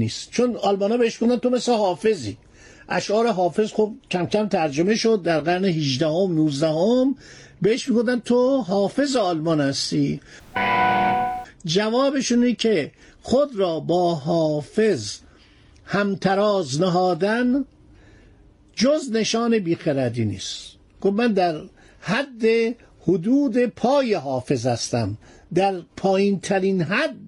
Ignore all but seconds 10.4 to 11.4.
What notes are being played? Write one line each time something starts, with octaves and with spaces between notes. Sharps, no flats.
G2 A#2 B4 F#5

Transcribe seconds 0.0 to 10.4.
نیست. چون آلمانا بهش میگن تو مثل حافظی. اشعار حافظ خب کم کم ترجمه شد در قرن 18 هم 19 هم بهش می‌گفتن تو حافظ آلمان هستی.